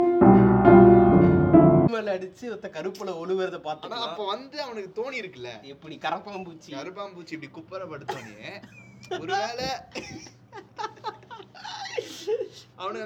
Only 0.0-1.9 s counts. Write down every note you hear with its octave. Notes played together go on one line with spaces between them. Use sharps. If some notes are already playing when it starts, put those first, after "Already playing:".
Already playing: F4
C2 B2 G3
C2 B2 G3 F4
G#1 F#2 D3 F3
G#1 F#2 D3 F3 E4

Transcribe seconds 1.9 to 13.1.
மேல அடிச்சு ஒருத்த கருப்புல ஒழுகுறத ஆனா பார்த்தா அப்ப வந்து அவனுக்கு தோணி இருக்குல்ல? எப்படி கரப்பாம்பூச்சி கருப்பாம்பூச்சி இப்படி குப்பரப்படுத்தோனே ஒருவேளை அவனுக்கு